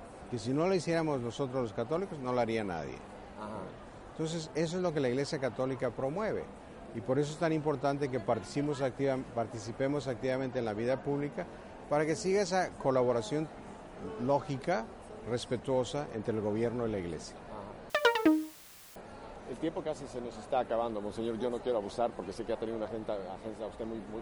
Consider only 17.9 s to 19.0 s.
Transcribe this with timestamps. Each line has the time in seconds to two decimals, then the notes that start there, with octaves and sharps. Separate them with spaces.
17.95 D5
18.05 A#4
18.15 A4
18.26 D#4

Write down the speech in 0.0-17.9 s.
Que si no lo hiciéramos nosotros los católicos, no lo haría nadie. Entonces, eso es lo que la Iglesia Católica promueve. Y por eso es tan importante que participemos, participemos activamente en la vida pública para que siga esa colaboración lógica, respetuosa entre el gobierno y la Iglesia.